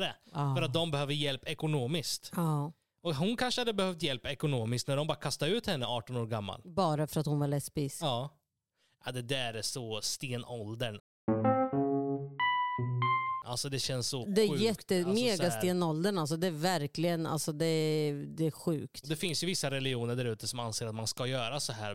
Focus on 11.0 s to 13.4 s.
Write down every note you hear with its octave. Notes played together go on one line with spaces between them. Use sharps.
A2
C4
C#3
B5
B2
C6